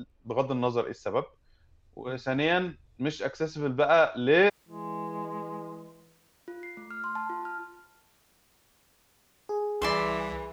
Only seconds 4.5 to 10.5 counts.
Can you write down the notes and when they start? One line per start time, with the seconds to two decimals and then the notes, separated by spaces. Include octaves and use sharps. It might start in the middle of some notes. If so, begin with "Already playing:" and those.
4.69 E3 G#3
6.48 F4
6.63 C7
6.77 A3
6.91 F6
7.04 C6
7.15 A5
7.30 F4
7.45 F6
9.49 G#4
9.82 C2 E3 D5 E5 C6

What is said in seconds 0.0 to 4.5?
بغض النظر إيه السبب. وثانيا مش accessible بقى